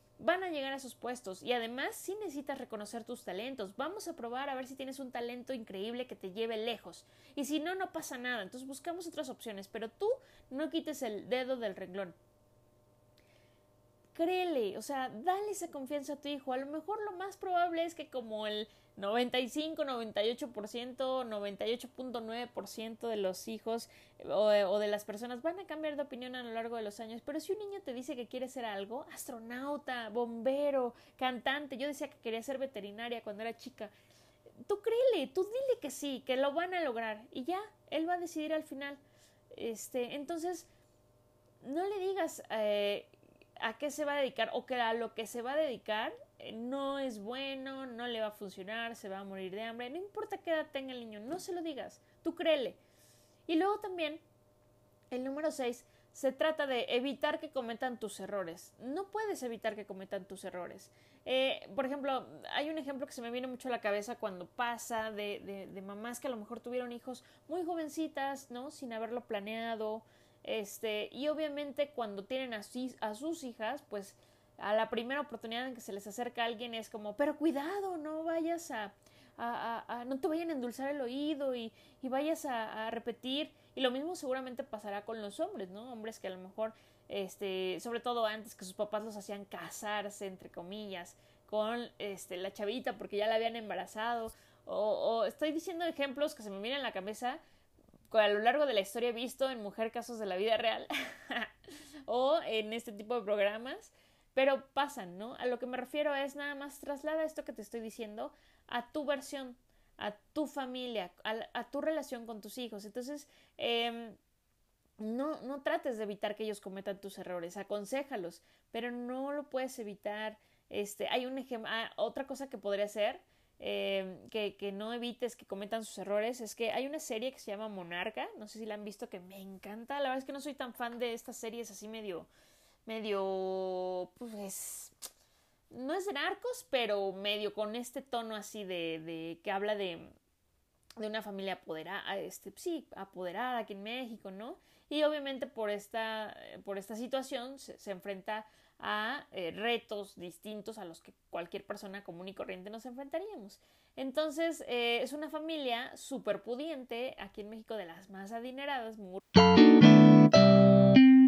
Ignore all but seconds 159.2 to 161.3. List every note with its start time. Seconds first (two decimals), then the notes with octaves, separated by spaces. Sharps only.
159.36 F#2 A4 F5 B5
159.57 A#3 D4 D#4 F#4 A4
159.81 D#3 A3 B3 D4 E4
160.34 C2 B2 G3 D5 E5
160.96 C4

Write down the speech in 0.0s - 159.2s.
van a llegar a esos puestos y además sí necesitas reconocer tus talentos. Vamos a probar a ver si tienes un talento increíble que te lleve lejos. Y si no, no pasa nada. Entonces buscamos otras opciones, pero tú no quites el dedo del renglón créele, o sea, dale esa confianza a tu hijo. A lo mejor lo más probable es que como el 95, 98%, 98.9% de los hijos o, o, de las personas van a cambiar de opinión a lo largo de los años, pero si un niño te dice que quiere ser algo, astronauta, bombero, cantante, yo decía que quería ser veterinaria cuando era chica, tú créele, tú dile que sí, que lo van a lograr y ya, él va a decidir al final. Este, entonces, no le digas, eh, a qué se va a dedicar o que a lo que se va a dedicar eh, no es bueno, no le va a funcionar, se va a morir de hambre, no importa qué edad tenga el niño, no se lo digas, tú créele. Y luego también, el número 6, se trata de evitar que cometan tus errores. No puedes evitar que cometan tus errores. Eh, por ejemplo, hay un ejemplo que se me viene mucho a la cabeza cuando pasa de, de, de mamás que a lo mejor tuvieron hijos muy jovencitas, ¿no? Sin haberlo planeado, este, y obviamente cuando tienen a, a sus hijas, pues a la primera oportunidad en que se les acerca alguien es como, pero cuidado, no vayas a, a, a, no te vayan a endulzar el oído y, y vayas a, a, repetir. Y lo mismo seguramente pasará con los hombres, ¿no? Hombres que a lo mejor, este, sobre todo antes que sus papás los hacían casarse, entre comillas, con este, la chavita porque ya la habían embarazado. O, o estoy diciendo ejemplos que se me vienen a la cabeza a lo largo de la historia he visto en Mujer Casos de la Vida Real o en este tipo de programas, pero pasan, ¿no? A lo que me refiero es nada más traslada esto que te estoy diciendo a tu versión, a tu familia, a, tu relación con tus hijos. Entonces, eh, no, no trates de evitar que ellos cometan tus errores, aconséjalos, pero no lo puedes evitar. Este, hay un ejemplo, ah, otra cosa que podría ser eh, que, que, no evites que cometan sus errores es que hay una serie que se llama Monarca, no sé si la han visto, que me encanta, la verdad es que no soy tan fan de estas series así medio, medio, pues, no es de narcos, pero medio con este tono así de, de que habla de, de una familia apoderada, este, sí, apoderada aquí en México, ¿no? Y obviamente por esta, por esta situación se enfrenta a eh, retos distintos a los que cualquier persona común y corriente nos enfrentaríamos. Entonces, eh, es una familia súper pudiente, aquí en México de las más adineradas, muy